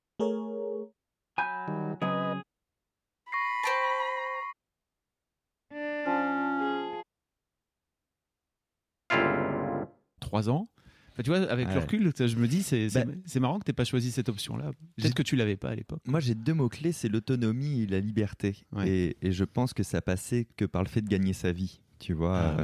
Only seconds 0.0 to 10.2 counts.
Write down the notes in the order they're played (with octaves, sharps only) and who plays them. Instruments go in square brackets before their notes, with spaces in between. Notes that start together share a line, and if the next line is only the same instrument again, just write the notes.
[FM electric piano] A3 G#4 A#4 C#5
[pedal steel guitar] F#3 B5 G6 [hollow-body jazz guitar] G#5
[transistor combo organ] D#3 G3
[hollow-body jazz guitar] C#3 F#3 C4 [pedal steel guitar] G#4 [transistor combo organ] B4 D#5
[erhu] B5 [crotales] C#6 A#6 C7
[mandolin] C5 G5 A5
[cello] D4
[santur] F3 [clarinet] C#4
[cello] G#4
[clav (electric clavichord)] G1 C#2 A#2 E4 F4 F5